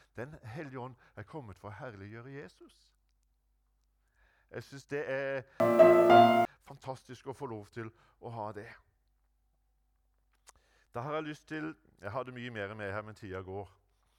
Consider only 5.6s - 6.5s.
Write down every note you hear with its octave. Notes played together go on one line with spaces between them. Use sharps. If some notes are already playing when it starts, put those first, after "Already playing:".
Already playing: A#2 F3 D5 E5
F3 E5
A#2 F5